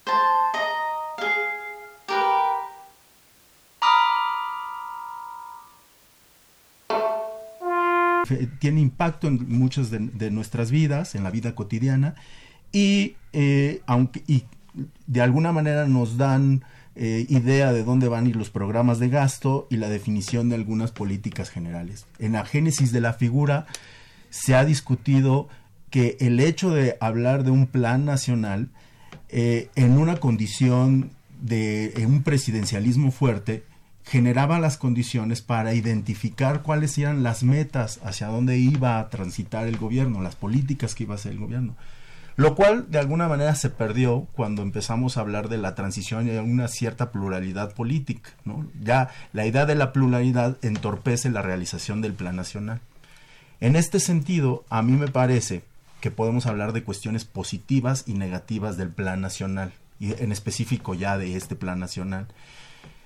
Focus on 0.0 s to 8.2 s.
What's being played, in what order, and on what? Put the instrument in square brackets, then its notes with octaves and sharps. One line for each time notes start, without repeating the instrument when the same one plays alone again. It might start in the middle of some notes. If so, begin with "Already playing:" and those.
[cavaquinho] C5 A5
D#5 A#5
G#4 F5
G4 A#4 B4
[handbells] A#5 B5 D6 D#6 F6
[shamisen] A3
[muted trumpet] F4